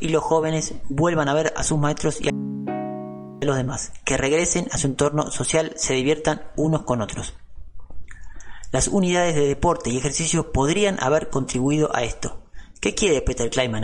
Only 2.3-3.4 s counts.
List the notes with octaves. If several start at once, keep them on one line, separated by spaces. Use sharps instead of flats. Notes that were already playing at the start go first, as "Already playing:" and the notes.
Already playing: C#3 G#3
D#4 F#4